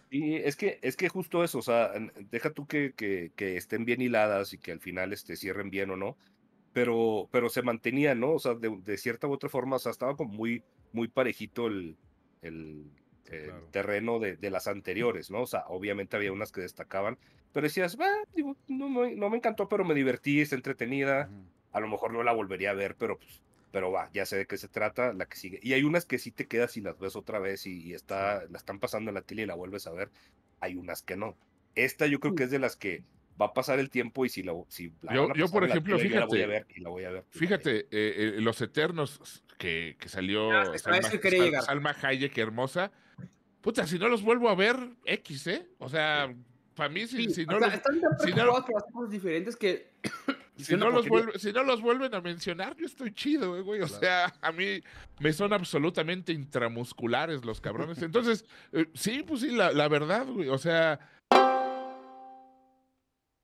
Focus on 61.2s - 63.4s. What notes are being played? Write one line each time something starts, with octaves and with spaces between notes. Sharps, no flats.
C4 G4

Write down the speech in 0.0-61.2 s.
Y es que, es que justo eso, o sea, deja tú que, que, que estén bien hiladas y que al final este, cierren bien o no, pero, pero se mantenía, ¿no? O sea, de, de cierta u otra forma, o sea, estaba como muy, muy parejito el, el, Sí, el claro. terreno de, de las anteriores, ¿no? O sea, obviamente había unas que destacaban, pero decías, "Ah, digo, no, me- no me encantó, pero me divertí, está entretenida, a lo mejor no la volvería a ver, pero pues, pero va, ya sé de qué se trata, la que sigue. Y hay unas que sí te quedas y las ves otra vez y, y está, la están pasando en la tele y la vuelves a ver. Hay unas que no. Esta yo creo que es de las que va a pasar el tiempo y si la, si la Yo- yo, por ejemplo, tele, yo la voy a fíjate, ver y la voy a ver. Fíjate, eh, eh, Los Eternos que, que salió Ah, a eso quería Sal- llegar. Salma Hayek, hermosa. Puta, si no los vuelvo a ver, X, ¿eh? O sea, para mí, si, Sí, si o no sea, los, están tan si no- cosas diferentes que. Si no los vuelve- si no los vuelven a mencionar, yo estoy chido, eh, güey. O sea, a mí me son absolutamente intramusculares los cabrones. Entonces, eh, sí, pues sí, la, la verdad, güey. O sea,